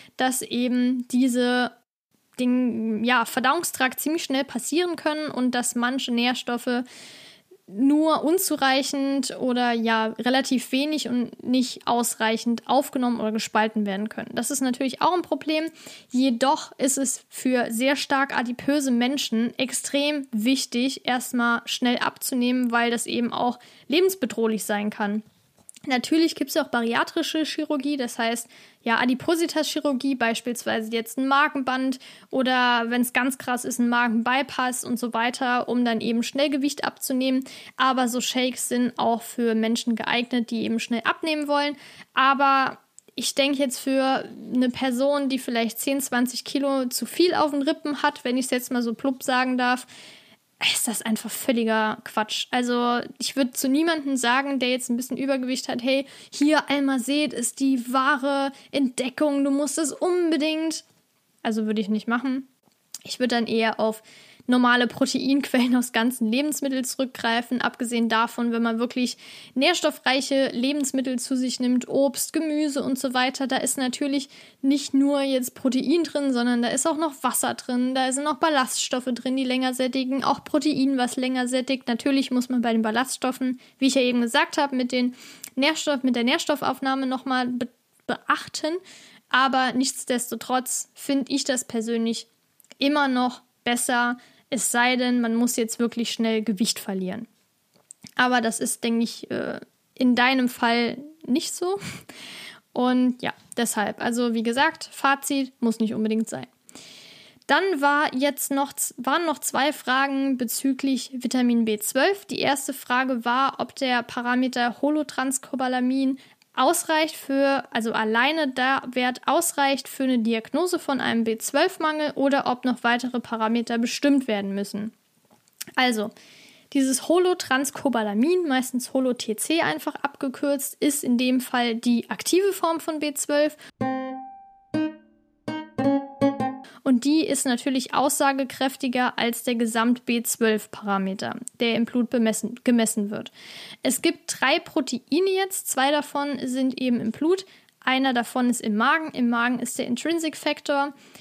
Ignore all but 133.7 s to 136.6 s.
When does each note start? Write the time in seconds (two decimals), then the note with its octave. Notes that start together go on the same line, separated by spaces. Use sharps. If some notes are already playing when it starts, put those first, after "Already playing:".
133.81 C4
134.74 D#4
135.48 D#4
135.78 C4
135.84 C#4
136.21 C#4
136.40 C4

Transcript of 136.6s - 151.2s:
und die ist natürlich aussagekräftiger als der Gesamt-B12-Parameter, der im Blut bemessen, gemessen wird. Es gibt drei Proteine jetzt, zwei davon sind eben im Blut. Einer davon ist im Magen. Im Magen ist der Intrinsic Factor,